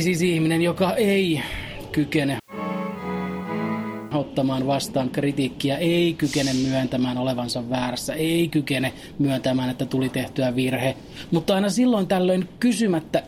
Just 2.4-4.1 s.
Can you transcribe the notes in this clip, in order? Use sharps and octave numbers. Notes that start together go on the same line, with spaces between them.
F#2 D#3 G#3 A4 C#5
E2 C#3 F#3 G#4 B4
A2 E3 G#3 G#4 B4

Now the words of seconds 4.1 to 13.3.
ottamaan vastaan kritiikkiä, ei kykene myöntämään olevansa väärässä, ei kykene myöntämään, että tuli tehtyä virhe, mutta aina silloin tällöin kysymättä